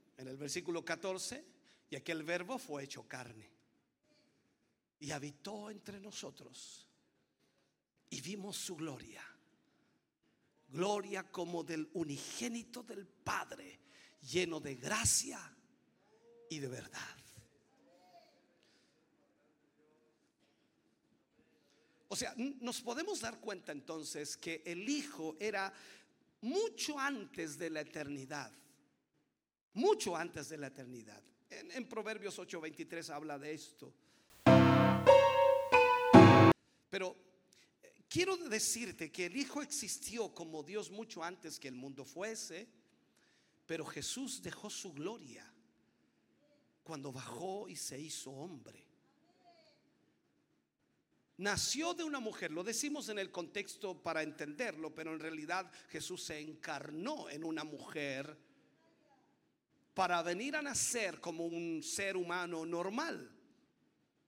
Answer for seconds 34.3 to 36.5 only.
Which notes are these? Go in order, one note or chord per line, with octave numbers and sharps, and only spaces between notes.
G2 C3 E4
C5 C#5 A#5
B4 A5 B5 D#7
G#1 A2 C3 F#3 E4 G#5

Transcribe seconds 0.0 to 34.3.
en el versículo 14, y aquel verbo fue hecho carne y habitó entre nosotros y vimos su gloria. Gloria como del unigénito del Padre, lleno de gracia y de verdad. O sea, nos podemos dar cuenta entonces que el Hijo era mucho antes de la eternidad mucho antes de la eternidad. En, Proverbios 8:23 habla de esto.